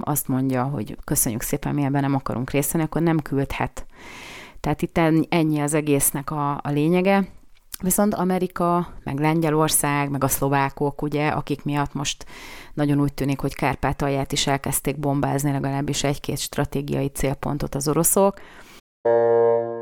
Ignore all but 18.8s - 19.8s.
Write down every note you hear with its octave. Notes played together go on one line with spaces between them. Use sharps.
A#2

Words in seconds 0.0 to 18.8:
azt mondja, hogy köszönjük szépen, mi ebben nem akarunk részt akkor nem küldhet. Tehát itt ennyi az egésznek a, a lényege. Viszont Amerika, meg Lengyelország, meg a szlovákok, ugye, akik miatt most nagyon úgy tűnik, hogy Kárpátalját is elkezdték bombázni, legalábbis egy-két stratégiai célpontot az oroszok,